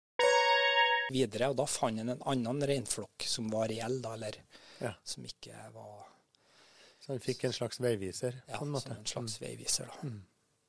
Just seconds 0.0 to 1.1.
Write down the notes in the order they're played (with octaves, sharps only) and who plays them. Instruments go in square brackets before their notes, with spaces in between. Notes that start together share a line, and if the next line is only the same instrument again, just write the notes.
[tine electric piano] B4 C#5 [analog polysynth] A#5 G#6 C#7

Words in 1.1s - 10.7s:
videre, og da fant han en annen reinflokk som var reell, da, eller ja. som ikke var Så han fikk en slags veiviser? Ja, en en slags mm. veiviser, da. Mm.